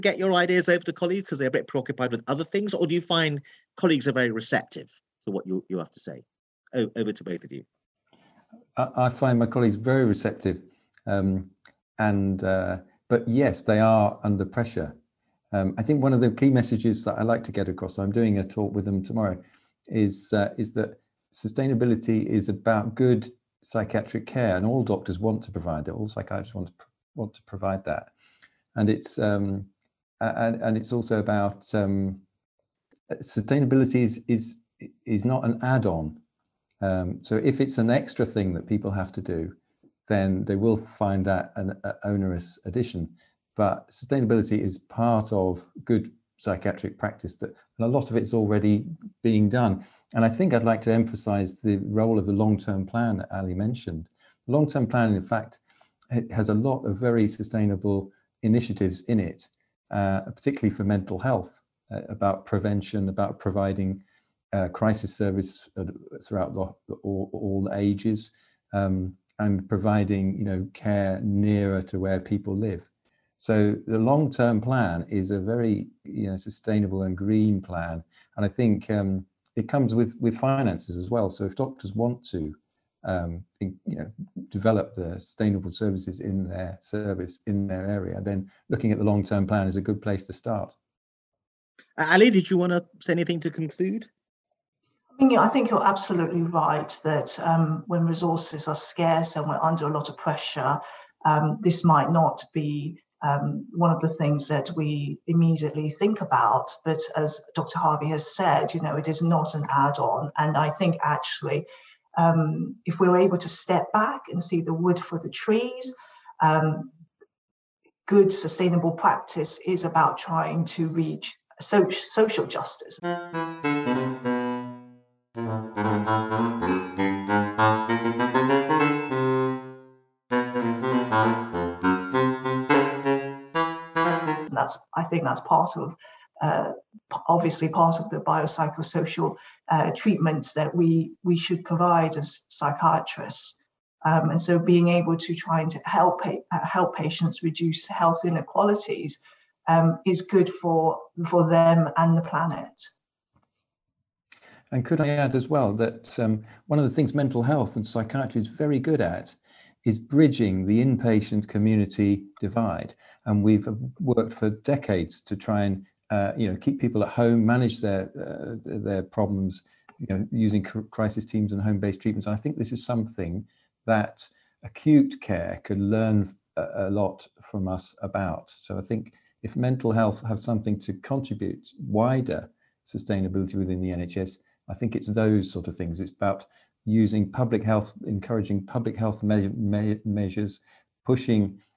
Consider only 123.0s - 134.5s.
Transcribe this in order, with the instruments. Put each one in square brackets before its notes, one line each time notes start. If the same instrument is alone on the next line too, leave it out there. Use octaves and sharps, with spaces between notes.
[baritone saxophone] F3
E3
D3
B2
C3
B2
A#2
A2
G#2
A2
G#2
A2
A2
A#2
F2
F#2
G2
G#2
A2
A#2
A#2
B2
C3
C#3
D#3
D3
C3
B2
B2
A#2
C3
B2
A2
A#2
F2
F#2
C3
C3
D3
C#3
C#3
E3
E3
F3
E3
D#3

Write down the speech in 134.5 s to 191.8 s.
And that's, I think that's part of uh, obviously part of the biopsychosocial uh, treatments that we we should provide as psychiatrists. Um, and so being able to try and help uh, help patients reduce health inequalities um, is good for for them and the planet. And could I add as well that um, one of the things mental health and psychiatry is very good at is bridging the inpatient community divide. And we've worked for decades to try and uh, you know, keep people at home, manage their uh, their problems, you know, using crisis teams and home-based treatments. And I think this is something that acute care could learn a, lot from us about. So I think if mental health have something to contribute wider sustainability within the NHS, I think it's those sort of things. It's about using public health, encouraging public health me me measures, pushing,